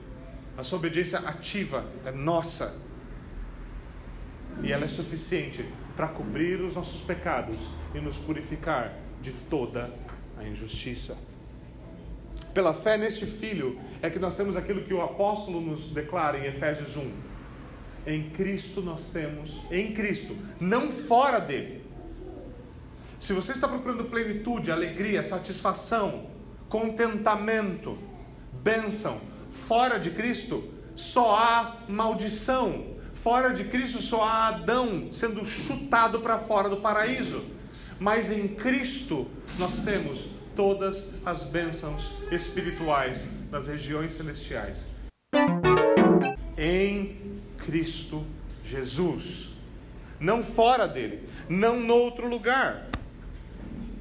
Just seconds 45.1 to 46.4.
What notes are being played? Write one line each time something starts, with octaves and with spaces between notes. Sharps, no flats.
C4 D4 D5 A5 B5
F3
B1 D#3 F#4 A5 C#6 D#6
D#4 A4 A#4 C#5
F3 G3 A3 A#3 E4 F#4
C#3 G5 E7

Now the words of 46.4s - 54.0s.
Em Cristo Jesus. Não fora dele, não noutro lugar.